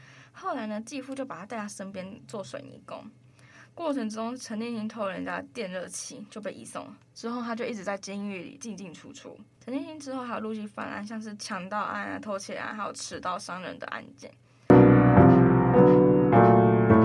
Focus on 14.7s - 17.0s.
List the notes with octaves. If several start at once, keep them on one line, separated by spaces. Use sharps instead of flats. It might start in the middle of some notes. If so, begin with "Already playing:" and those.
Already playing: C2 B2 F#3 A#3 D4
C2 C3 F3
D3 F#3 B3
A#2 F#3 A3
A2 A3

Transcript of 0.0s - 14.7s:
后来呢，继父就把他带他身边做水泥工。过程中，陈念心偷人家电热器就被移送了。之后，他就一直在监狱里进进出出。陈念心之后还陆续犯案，像是强盗案啊、偷窃案，还有持刀伤人的案件。